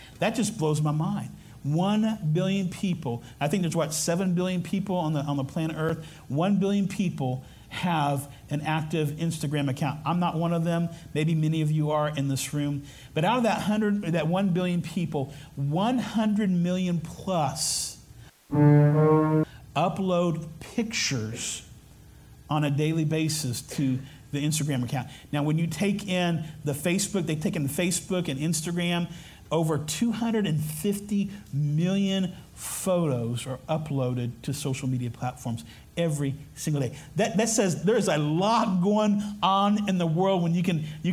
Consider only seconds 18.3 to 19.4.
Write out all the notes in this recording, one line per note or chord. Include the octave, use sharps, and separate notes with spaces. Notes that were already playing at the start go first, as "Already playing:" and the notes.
D3
D#3